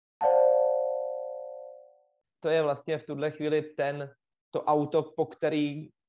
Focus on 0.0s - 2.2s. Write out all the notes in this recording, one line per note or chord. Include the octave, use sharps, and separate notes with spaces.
C5 D5 F5 F#5 A5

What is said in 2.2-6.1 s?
to je vlastně v tuhle chvíli ten, to auto, po který,